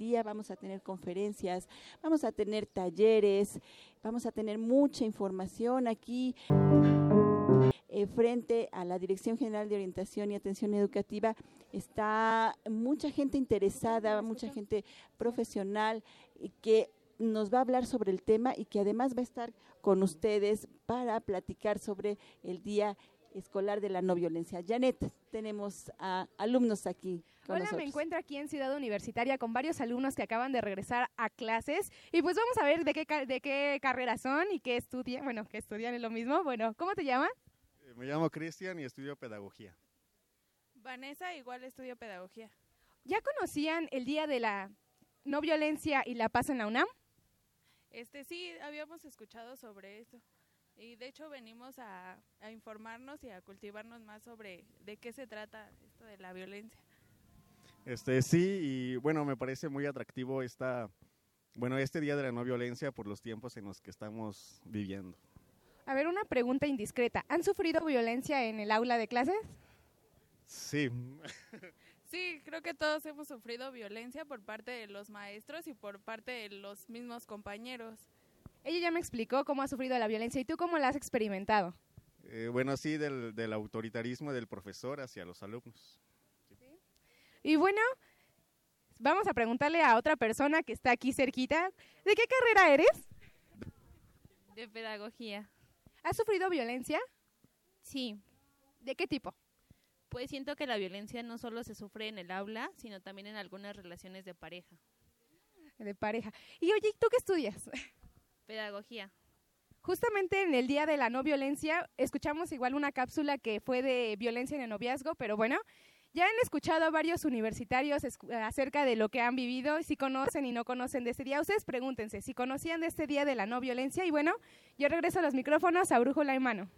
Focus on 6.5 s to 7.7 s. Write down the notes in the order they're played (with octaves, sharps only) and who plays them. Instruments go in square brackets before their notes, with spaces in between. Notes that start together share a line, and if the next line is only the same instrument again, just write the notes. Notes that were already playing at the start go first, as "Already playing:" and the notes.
Already playing: [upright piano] G2 [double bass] D3
[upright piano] D4
G#3
C3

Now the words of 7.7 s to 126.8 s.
eh, frente a la Dirección General de Orientación y Atención Educativa. Está mucha gente interesada, mucha gente profesional que nos va a hablar sobre el tema y que además va a estar con ustedes para platicar sobre el Día Escolar de la No Violencia. Janet, tenemos a alumnos aquí. Con Hola, me encuentro aquí en Ciudad Universitaria con varios alumnos que acaban de regresar a clases y pues vamos a ver de qué, de qué carrera son y qué estudian, bueno, que estudian es lo mismo. Bueno, ¿cómo te llamas? Eh, me llamo Cristian y estudio pedagogía. Vanessa, igual estudio pedagogía. ¿Ya conocían el Día de la No Violencia y la Paz en la UNAM? Este sí, habíamos escuchado sobre esto. Y de hecho venimos a, a, informarnos y a cultivarnos más sobre de qué se trata esto de la violencia. Este sí, y bueno, me parece muy atractivo esta, bueno, este Día de la No Violencia por los tiempos en los que estamos viviendo. A ver, una pregunta indiscreta. ¿Han sufrido violencia en el aula de clases? Sí. Sí, creo que todos hemos sufrido violencia por parte de los maestros y por parte de los mismos compañeros. Ella ya me explicó cómo ha sufrido la violencia y tú cómo la has experimentado. Eh, bueno, sí, del, del, autoritarismo del profesor hacia los alumnos. ¿Sí? Y bueno, vamos a preguntarle a otra persona que está aquí cerquita, ¿de qué carrera eres? De pedagogía. ¿Has sufrido violencia? Sí. ¿De qué tipo? Pues siento que la violencia no solo se sufre en el aula, sino también en algunas relaciones de pareja. De pareja. Y oye, ¿tú qué estudias? Pedagogía. Justamente en el Día de la No Violencia escuchamos igual una cápsula que fue de violencia en el noviazgo, pero bueno, ya han escuchado a varios universitarios acerca de lo que han vivido, si conocen y no conocen de este día. Ustedes pregúntense si conocían de este Día de la No Violencia y bueno, yo regreso a los micrófonos a Brújula en mano.